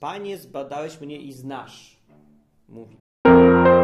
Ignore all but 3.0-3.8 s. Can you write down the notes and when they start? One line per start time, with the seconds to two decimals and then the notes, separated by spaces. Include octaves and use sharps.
3.25 F2 F3 C4 A#4
3.65 C5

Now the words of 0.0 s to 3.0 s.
Panie, zbadałeś mnie i znasz. Mówi